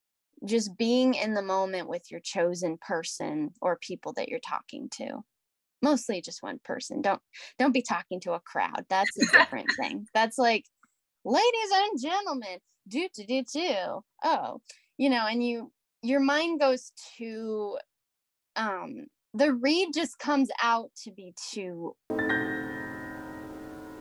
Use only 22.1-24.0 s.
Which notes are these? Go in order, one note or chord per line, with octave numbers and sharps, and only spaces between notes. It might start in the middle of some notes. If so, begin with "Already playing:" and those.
Already playing: A2 A3 C4 D#4
A6
G6 A#6